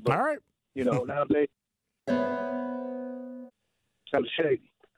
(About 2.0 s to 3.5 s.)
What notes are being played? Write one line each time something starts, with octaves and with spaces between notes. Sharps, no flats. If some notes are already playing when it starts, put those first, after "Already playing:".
B3 C5 C#5 E5